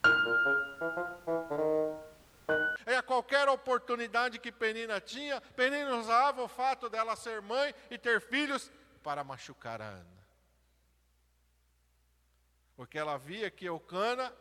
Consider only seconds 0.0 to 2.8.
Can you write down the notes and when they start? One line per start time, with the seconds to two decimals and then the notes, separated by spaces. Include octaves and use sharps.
0.04 A#2 F6
0.25 A#2
0.45 C#3
0.81 E3
0.97 F3
1.27 E3
1.50 D3
1.58 D#3
2.49 D#3 F#6